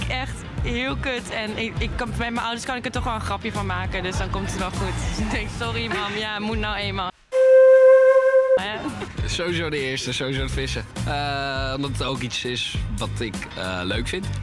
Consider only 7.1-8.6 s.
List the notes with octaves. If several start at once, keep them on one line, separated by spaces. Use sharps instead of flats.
C5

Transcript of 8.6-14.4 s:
hè. Sowieso de eerste, sowieso het vissen. Eh, omdat het ook iets is wat ik eh, leuk vind,